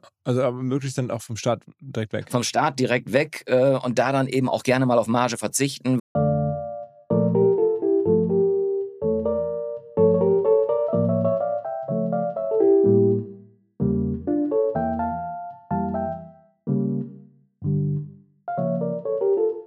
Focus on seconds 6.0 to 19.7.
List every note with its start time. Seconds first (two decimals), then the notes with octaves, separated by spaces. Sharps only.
6.15 F2 D3 A3 D5 F5
7.10 A#2 F3 A3 A#4 D5
7.35 G4 A#4
7.58 F4 A4
7.82 E4 G4
8.06 G2 F3 A3 F4 A4
8.30 G4 A#4
9.02 E2 E3 A3 A4 C#5
9.25 A#4 D5
9.97 G2 F3 A3 A4 C#5
10.14 C#5
10.21 G4 A#4
10.45 A4 C#5
10.69 A#4 D5
10.88 E5
10.93 A2 F3 A#3 A#4 D5
11.09 C#5 E5
11.25 C#5 E5
11.40 D5 F5
11.65 E5 G5
11.88 C#3 F3 A3 C#5 E5
12.12 D5 F5
12.36 C#5 E5
12.51 A4
12.60 E4 G4
12.84 A2 G3 A#3
13.80 E2 C#3 G3 A#3
14.27 D4 F4
14.51 A4 C#5
14.75 E2 E3 A#3 E5 G5
14.99 F5 A5
15.71 F2 E3 G3 A#3 F5 A5
15.94 E5 G5
16.67 C#3 G3 A#3
17.62 G2 D3 G3
18.48 F5
18.57 C#3 F3 A#3 C#5 E5
18.81 A#4 D5
19.05 A4 C#5
19.21 G4 A#4
19.37 F4 A4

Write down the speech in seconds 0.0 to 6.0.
Also aber möglichst dann auch vom Start direkt weg. Vom Start direkt weg äh, und da dann eben auch gerne mal auf Marge verzichten,